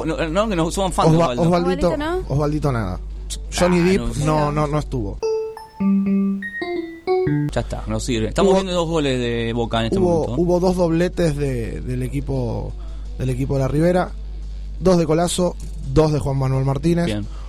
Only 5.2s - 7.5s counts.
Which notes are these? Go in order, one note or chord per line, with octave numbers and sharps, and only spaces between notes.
A4
A5
G3
G3
A#6
F4
E4
F#4
D3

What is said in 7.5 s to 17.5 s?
Ya está, no sirve. Estamos Hubo- viendo dos goles de Boca en este hubo, momento. hubo dos dobletes de- del equipo del equipo de la Ribera, dos de Colazo, dos de Juan Manuel Martínez, Bien.